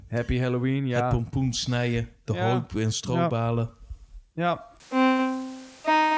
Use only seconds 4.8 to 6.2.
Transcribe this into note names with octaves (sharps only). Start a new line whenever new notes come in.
C4
D#4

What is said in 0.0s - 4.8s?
Happy Halloween, ja. Het pompoen snijden, de Ja. hoop en strobalen. Ja,